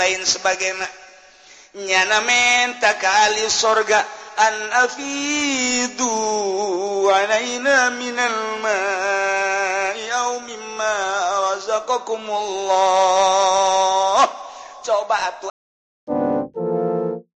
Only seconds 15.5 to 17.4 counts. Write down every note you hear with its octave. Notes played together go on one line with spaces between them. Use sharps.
G#1 C#2 B3 C4 D4
E3 F3 A#3 A4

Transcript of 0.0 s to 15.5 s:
lain sebagainya. Nyana menta kali sorga an afidu alaina minal ma'i aw mimma razaqakumullah. coba atuh